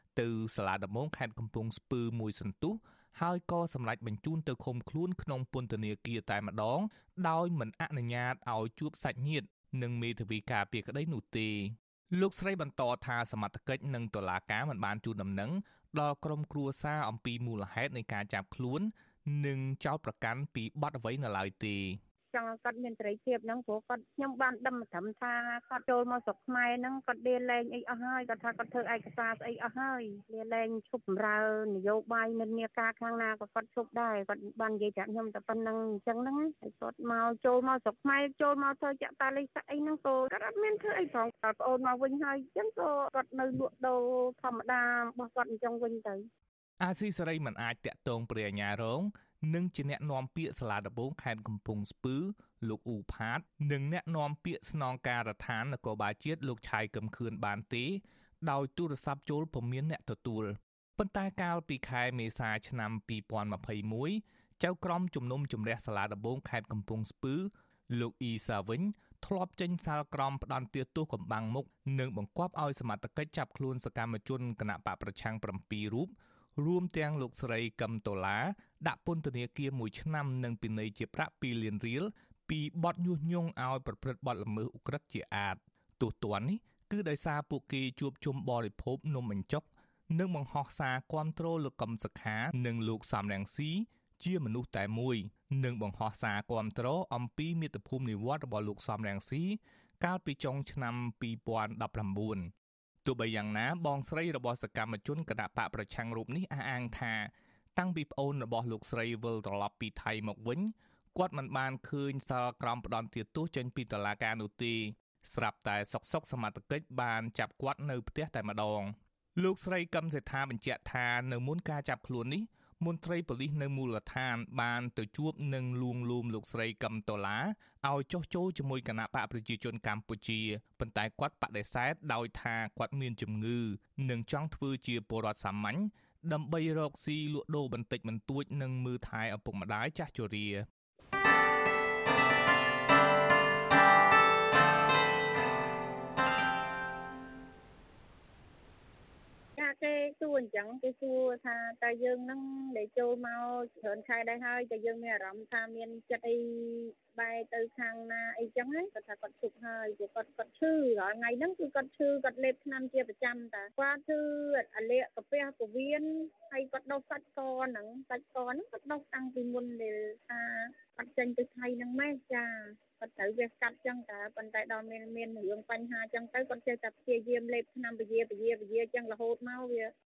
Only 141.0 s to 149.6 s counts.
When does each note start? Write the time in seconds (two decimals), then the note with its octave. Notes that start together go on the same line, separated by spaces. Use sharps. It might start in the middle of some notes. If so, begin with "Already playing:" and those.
141.13 G4
141.24 F3 B3 D4 A4
141.66 E5
142.06 C3 F3 B3 D4 D5
142.17 E5
142.30 D5
142.47 F4
142.88 D3 G3 D4 E4
143.30 F4
143.70 E3 G3 D4 G4
144.11 A4
144.52 D3 F3 A3 C4 A4
144.89 C5
144.94 B4
145.35 C3 F3 B3 D4
146.17 F3 C4 E4
146.26 F5
146.38 G5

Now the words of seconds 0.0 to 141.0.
ទៅសាលាដំបងខេត្តកំពង់ស្ពឺមួយសន្ទុះហើយក៏សម្រេចបញ្ជូនទៅឃុំខ្លួនក្នុងពន្ធនាគារតែម្ដងដោយមិនអនុញ្ញាតឲ្យជួបសាច់ញាតិនិងមេធាវីការពារក្តីនោះទេលោកស្រីបន្តថាសមត្ថកិច្ចនិងតុលាការមិនបានជូនដំណឹងដល់ក្រុមគ្រួសារអំពីមូលហេតុនៃការចាប់ខ្លួននិងចោទប្រកាន់ពីបទអ្វីនៅឡើយទេចង់គាត់មានសេរីភាពហ្នឹងព្រោះគាត់ខ្ញុំបានដឹងត្រឹមថាគាត់ចូលមកស្រុកខ្មែរហ្នឹងគាត់ដេលែងអីអស់ហើយគាត់ថាគាត់ធ្វើឯកសារស្អីអស់ហើយដេលែងឈប់បម្រើនយោបាយនិន្នាការខាងណាក៏គាត់ឈប់ដែរគាត់បាននិយាយប្រាប់ខ្ញុំតែប៉ុណ្្នឹងអញ្ចឹងហ្នឹងហើយគាត់មកចូលមកស្រុកខ្មែរចូលមកធ្វើចាក់តាលេខសាក់អីហ្នឹងក៏គាត់អត់មានធ្វើអីផងគាត់ប្អូនមកវិញហើយអញ្ចឹងក៏គាត់នៅលក់ដូរធម្មតារបស់គាត់អញ្ចឹងវិញទៅអាស៊ីសេរីមិនអាចតាក់ទងព្រះអាញារងនិងជាអ្នកនាំពាក្យសាលាដំបងខេត្តកំពង់ស្ពឺលោកអ៊ូផាតនិងអ្នកនាំពាក្យស្នងការដ្ឋាននគរបាលជាតិលោកឆៃកឹមខឿនបានទេដោយទូរស័ព្ទចូលពុំមានអ្នកទទួលប៉ុន្តែកាលពីខែមេសាឆ្នាំ 2021ចៅក្រមជំនុំជម្រះសាលាដំបងខេត្តកំពង់ស្ពឺ លោកអ៊ីសាវិញធ្លាប់ចេញសាលក្រមផ្ដន្ទាទោសកំបាំងមុខ និងបង្គាប់ឲ្យសមត្ថកិច្ចចាប់ខ្លួនសកម្មជនគណៈបកប្រឆាំង7រូប រួមទាំងលោកស្រីកឹមតូឡា ដាក់ពន្ធនាគារ1ឆ្នាំនិងពិន័យជាប្រាក់2លានរៀល ពីបទញុះញង់ឲ្យប្រព្រឹត្តបទល្មើសឧក្រិដ្ឋជាអាតទោះទណ្ឌនេះគឺដោយសារពួកគេជួបជុំបរិភោគនំបញ្ចុកនិងបង្ហោះសារគាំទ្រលោកកឹមសុខា និងលោកសំរងស៊ីជាមនុស្សតែមួយនិងបង្ហោះសារគាំទ្រអំពីមាតុភូមិនិវត្តរបស់លោកសំរងស៊ីកាលពីចុងឆ្នាំ2019ទោះបីយ៉ាងណាបងស្រីរបស់សកម្មជនគណបកប្រឆាំងរូបនេះអះអាងថាតាំងពីប្អូនរបស់លោកស្រីវិលត្រឡប់ពីថៃមកវិញគាត់មិនបានឃើញសាលក្រមផ្ដន់ទាទោសចេញពីតុលាការនោះទេស្រាប់តែសុកសុកសមត្ថកិច្ចបានចាប់គាត់នៅផ្ទះតែម្ដងលោកស្រីកឹមសេដ្ឋាបញ្ជាក់ថានៅមុនការចាប់ខ្លួននេះមន្ត្រីប៉ូលីសនៅមូលដ្ឋាន បានទៅជួបនិងលួងលោមលោកស្រីកឹមតូឡាឲ្យចុះចូលជាមួយគណៈបកប្រជាជនកម្ពុជាប៉ុន្តែគាត់បដិសេធដោយថាគាត់មានជំងឺនិងចង់ធ្វើជាពលរដ្ឋសាមញ្ញដើម្បីរកស៊ីលក់ដូរបន្តិចបន្តួចនិងមើលថែឪពុកម្ដាយចាស់ជរាចា